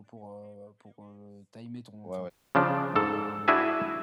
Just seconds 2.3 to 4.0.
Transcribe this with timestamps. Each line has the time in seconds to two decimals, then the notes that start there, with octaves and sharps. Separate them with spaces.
2.55 C#3 F3 D4
2.96 G#2 A4
3.48 D4 E4 F#4 G#4 E5 G#5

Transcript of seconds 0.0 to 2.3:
pour, euh, pour, euh, timer ton,